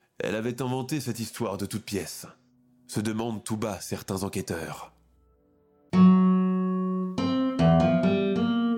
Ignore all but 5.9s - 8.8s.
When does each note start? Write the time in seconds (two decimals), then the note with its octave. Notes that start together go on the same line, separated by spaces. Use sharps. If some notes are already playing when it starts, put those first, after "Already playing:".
5.93 F#3
7.18 C4
7.59 E2
7.80 F3
8.03 G3
8.36 A#3